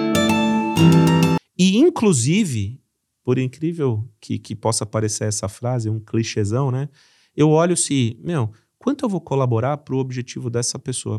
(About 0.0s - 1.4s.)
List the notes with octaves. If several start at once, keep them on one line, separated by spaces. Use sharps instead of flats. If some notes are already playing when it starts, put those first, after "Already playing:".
Already playing: D3 A3 E4
D5
A5
F2 E3 G3 A#5
A5
A#5
A5